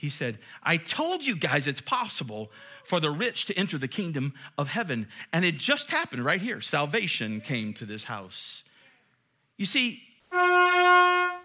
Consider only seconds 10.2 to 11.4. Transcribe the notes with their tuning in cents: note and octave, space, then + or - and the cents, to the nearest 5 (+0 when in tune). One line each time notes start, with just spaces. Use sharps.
F4 +45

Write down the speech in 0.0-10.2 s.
He said, I told you guys it's possible for the rich to enter the kingdom of heaven. And it just happened right here. Salvation came to this house. You see,